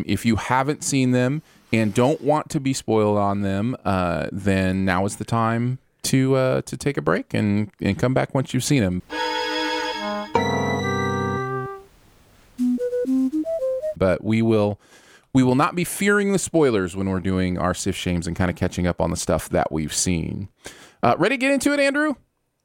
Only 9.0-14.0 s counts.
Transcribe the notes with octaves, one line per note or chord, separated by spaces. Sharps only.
D#4 A4 B4 G#6
G#3
G2 C#3 A3 B3 C4 A#4 B6
C3 G4
B3
B4
B4
C4
D#4
E5
C5
D#5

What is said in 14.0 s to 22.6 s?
But we will. We will not be fearing the spoilers when we're doing our Sift Shames and kind of catching up on the stuff that we've seen. Uh, ready to get into it, Andrew?